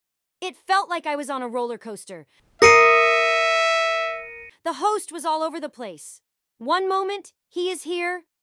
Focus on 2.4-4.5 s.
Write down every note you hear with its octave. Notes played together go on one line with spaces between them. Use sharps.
A#4 E5 D#6 A#6 C7 C#7 D#7